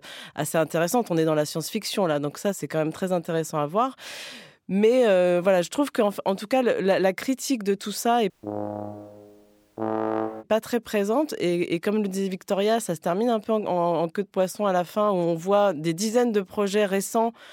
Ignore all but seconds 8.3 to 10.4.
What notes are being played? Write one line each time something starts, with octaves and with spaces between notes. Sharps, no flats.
G#2
A2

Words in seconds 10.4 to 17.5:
pas très présente. Et, comme le disait Victoria, ça se termine un peu en, queue de poisson à la fin, où on voit des dizaines de projets récents